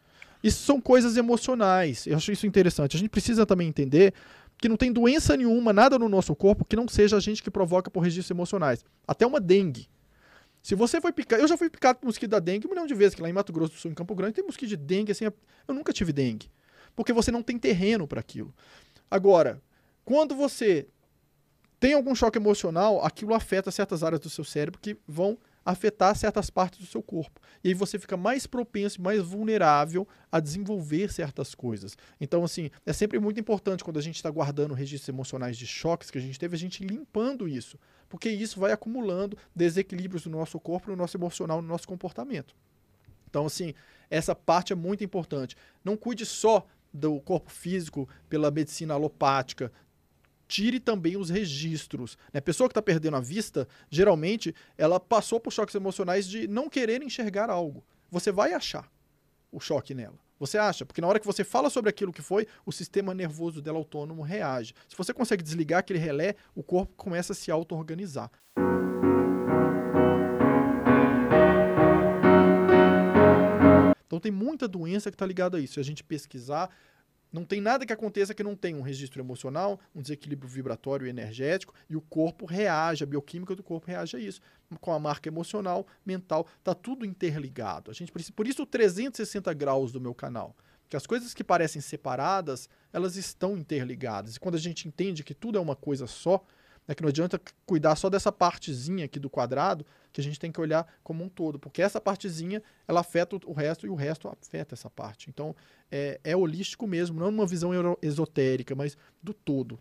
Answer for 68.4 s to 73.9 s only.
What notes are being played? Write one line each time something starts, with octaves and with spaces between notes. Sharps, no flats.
F#2 C#3 F#3 B3
F#2 C#3 F#3 B3
F#2 D#3 B3 F#4
F#2 D#3 B3 F#4
C#2 B2 G#3 C#4
C#2 B2 G#3 C#4
D#2 D#3 F#3 D#4
D#2 D#3 F#3 D#4
F#2 F#3 D#4 F#4
F#2 F#3 D#4 F#4
F#1 F#2 C#3 G#3 D#4
F#1 F#2 C#3 G#3 D#4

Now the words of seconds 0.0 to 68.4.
Isso são coisas emocionais. Eu acho isso interessante. A gente precisa também entender que não tem doença nenhuma, nada no nosso corpo que não seja a gente que provoca por registros emocionais. Até uma dengue. Se você foi picado. Eu já fui picado por mosquito da dengue um milhão de vezes, que lá em Mato Grosso do Sul, em Campo Grande, tem mosquito de dengue, assim. Eu nunca tive dengue. Porque você não tem terreno para aquilo. Agora, quando você tem algum choque emocional, aquilo afeta certas áreas do seu cérebro que vão afetar certas partes do seu corpo. E aí você fica mais propenso, e mais vulnerável a desenvolver certas coisas. Então, assim, é sempre muito importante quando a gente está guardando registros emocionais de choques que a gente teve, a gente limpando isso. Porque isso vai acumulando desequilíbrios no nosso corpo, no nosso emocional, no nosso comportamento. Então, assim, essa parte é muito importante. Não cuide só do corpo físico pela medicina alopática. Tire também os registros. Né? A pessoa que está perdendo a vista, geralmente, ela passou por choques emocionais de não querer enxergar algo. Você vai achar o choque nela. Você acha, porque na hora que você fala sobre aquilo que foi, o sistema nervoso dela autônomo reage. Se você consegue desligar aquele relé, o corpo começa a se auto-organizar.